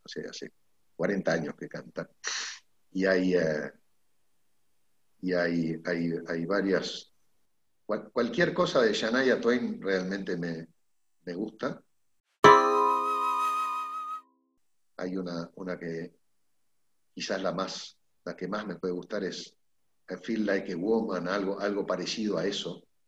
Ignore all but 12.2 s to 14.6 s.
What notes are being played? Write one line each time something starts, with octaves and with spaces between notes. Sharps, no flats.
C4 E4 G#4 D5 B5 C6 D#6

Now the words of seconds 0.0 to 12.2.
hace 40 años que canta. Y hay, eh, y hay, hay, hay varias... cualquier cosa de Shania Twain realmente me, me gusta.